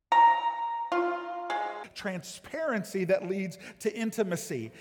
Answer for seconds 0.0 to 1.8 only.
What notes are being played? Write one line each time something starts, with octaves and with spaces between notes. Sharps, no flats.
A#5
F4
G#3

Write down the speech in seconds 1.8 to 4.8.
transparency that leads to intimacy.